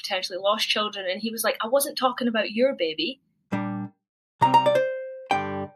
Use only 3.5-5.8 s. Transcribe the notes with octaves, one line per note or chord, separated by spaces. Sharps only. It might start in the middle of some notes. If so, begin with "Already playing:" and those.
A#2 G3 D4
C3 G3 C4 A#5
A#5
D5
C5
G2 D3 G3 G5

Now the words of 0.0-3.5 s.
potentially lost children and he was like i wasn't talking about your baby